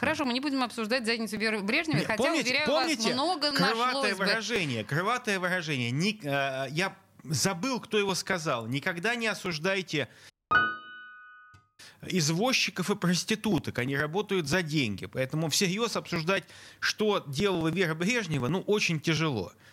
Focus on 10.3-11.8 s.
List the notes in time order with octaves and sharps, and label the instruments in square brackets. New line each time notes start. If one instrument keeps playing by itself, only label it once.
[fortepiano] D#6 F#6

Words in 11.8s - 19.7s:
извозчиков и проституток. Они работают за деньги. Поэтому всерьез обсуждать, что делала Вера Брежнева, ну, очень тяжело.